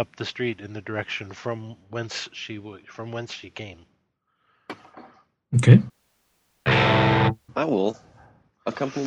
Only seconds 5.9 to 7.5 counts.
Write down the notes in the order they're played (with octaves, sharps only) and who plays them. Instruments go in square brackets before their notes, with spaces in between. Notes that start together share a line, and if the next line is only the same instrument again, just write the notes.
[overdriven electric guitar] C2 A2